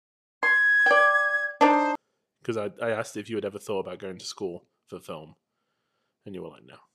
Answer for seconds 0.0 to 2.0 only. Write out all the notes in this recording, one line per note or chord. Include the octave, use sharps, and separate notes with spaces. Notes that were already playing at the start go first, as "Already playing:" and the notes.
C6 G#6
D5 G5
D4 D#4 C5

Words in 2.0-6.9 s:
because I, I asked if you had ever thought about going to school for film, and you were like, no,